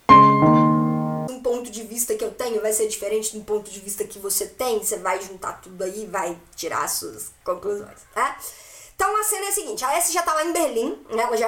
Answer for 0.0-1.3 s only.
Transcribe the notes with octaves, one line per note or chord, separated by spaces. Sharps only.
C#3 G#3 C6
D#3 A#3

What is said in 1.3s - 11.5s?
um ponto de vista que eu tenho vai ser diferente do ponto de vista que você tem, você vai juntar tudo aí e vai tirar as suas conclusões, né? Então a cena é a seguinte, a S já tá lá em Berlim, né? Ela já